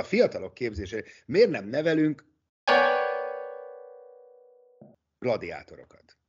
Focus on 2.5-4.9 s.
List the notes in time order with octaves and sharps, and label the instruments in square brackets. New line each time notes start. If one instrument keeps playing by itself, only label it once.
[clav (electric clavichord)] B3 A#4 C#5 D5 G5 G#5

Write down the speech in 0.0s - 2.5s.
A fiatalok képzése, miért nem nevelünk